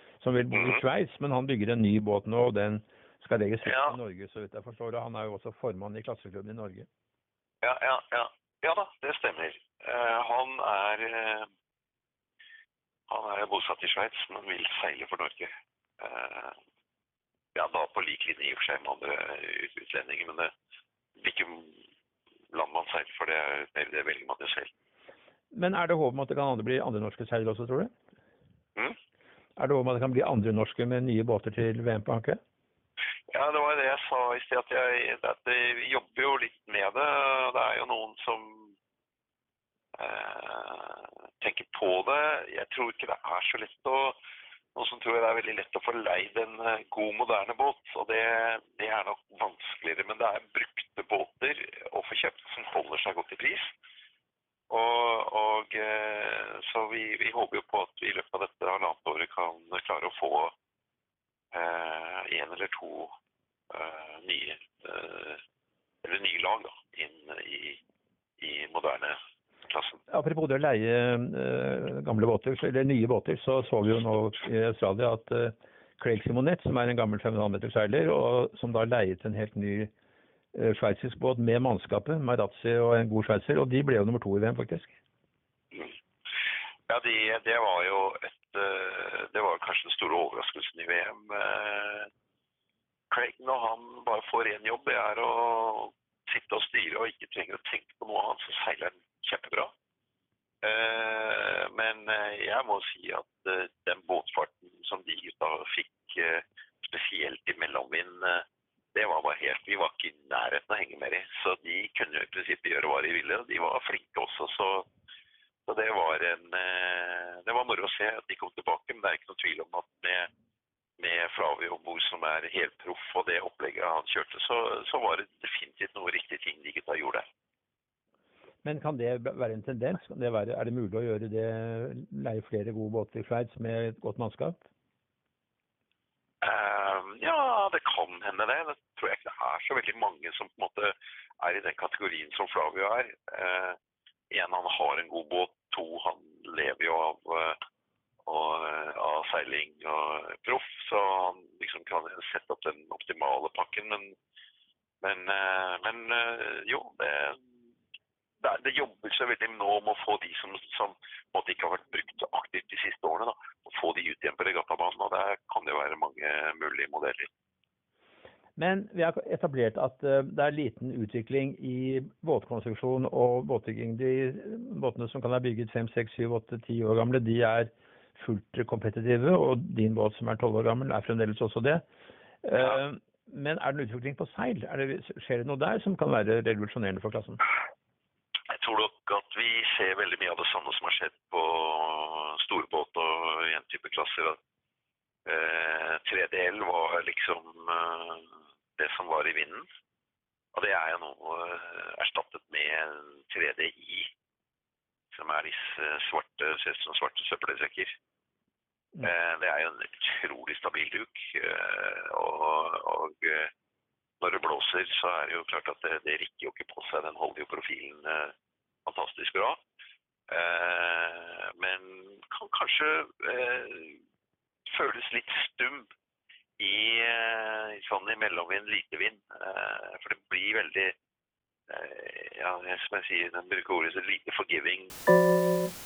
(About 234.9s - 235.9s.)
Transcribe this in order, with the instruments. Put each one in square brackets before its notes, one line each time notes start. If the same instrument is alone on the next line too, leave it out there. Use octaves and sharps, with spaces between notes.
[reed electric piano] F3 F#4 C5 D5 B5 A6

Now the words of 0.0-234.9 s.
som vil bo i Mhm. Sveits. Men han bygger en ny båt nå, og den skal ut Ja. i Norge, så vidt jeg forstår. Og han er jo også formann i klasseklubben i Norge. Ja, ja, ja. ja da, det stemmer. Uh, han er uh, han er bosatt i Sveits, men vil seile for Norge. Uh, ja, da på lik linje i og for seg med andre ut- utlendinger, men det hvilket land man seiler for, det, det, det velger man jo selv. Men er det håp om at det kan bli andre norske seilere også, tror du? Mm? Er det håp om at det kan bli andre norske med nye båter til VM på Anke? Ja, det var det jeg sa i sted, at, jeg, at vi jobber jo litt med det. Det er jo noen som eh, tenker på det. Jeg tror ikke det er så lett å Noen så tror det er veldig lett å få leid en eh, god, moderne båt. Og det, det er nok vanskeligere. Men det er brukte båter å få kjøpt som holder seg godt i pris. Og, og eh, Så vi, vi håper jo på at vi i løpet av dette halvannet året kan klare å få én eller to eh, nye eh, eller nye lag da, inn i, i moderne klassen. Apropos det å leie eh, gamle båter, eller nye båter, så så vi jo nå i Australia at eh, Craig Simonet, som er en gammel 5,5 meter seiler, og som da leiet en helt ny uh, sveitsisk båt med mannskapet, Marazzi og en god sveitser, og de ble jo nummer to i VM, faktisk. Ja, de, det var jo et eh, Det var kanskje den store overraskelsen i VM. Eh, Craig, når han bare får én jobb, det er å sitte og styre og ikke trenger å tenke på noe annet, så seiler han kjempebra. Eh, Men eh, jeg må si at eh, den båtfarten som de gutta fikk, spesielt i mellomvind, det var bare helt Vi var ikke i nærheten av å henge med i. Så de kunne jo i prinsippet gjøre hva de ville. og De var flinke også, så så det var en Det var moro å se at de kom tilbake, men det er ikke noe tvil om at med, med Flavio om bord, som er helproff, og det opplegget han kjørte, så, så var det definitivt noe riktige ting de gutta gjorde. Men kan det være en tendens? Det være, er det mulig å gjøre det, leie flere gode båter i Sveits med et godt mannskap? Eh, ja, det kan hende det. Det tror jeg ikke det er så veldig mange som på en måte er i den kategorien som Flavio er. Én, en, han har en god båt. To, han lever jo av, eh, og, eh, av seiling og proff, så han liksom kan sette opp den optimale pakken. Men, men, eh, men jo, det, det, det jobbes jo veldig nå med å få de som, som måtte ikke har vært brukt aktivt de siste årene, da, å få de ut igjen på regattabanen. Og der kan det være mange mulige modeller. Men vi har etablert at eh, det er liten utvikling i båtkonstruksjon og båtbygging. De båtene som kan være bygget 5, 6, 7, 8, 10 år gamle, de er fullt kompetitive. Og din båt som er 12 år gammel, er fremdeles også det. Ja. Eh, Men er det en utvikling på seil? Det, skjer det noe der som kan være revolusjonerende for klassen? Jeg tror nok at vi ser veldig mye av det samme som har skjedd på storbåt og en type klasser. At, eh, 3DL var liksom eh, det som var i vinden. Og det er jo nå eh, erstattet med 3DI, som er disse svarte, ser ut som svarte søppelsekker. Mm. Eh, det er jo en utrolig stabil duk. eh, og, og eh, når det blåser, så er det jo klart at det, det rikker jo ikke på seg. Den holder jo profilen fantastisk bra. Eh, men kan kanskje eh, føles litt stum i eh, sånn i mellomvind, lite vind. Eh, for det blir veldig eh, ja, som jeg sier, den bruker ordet så lite forgiving.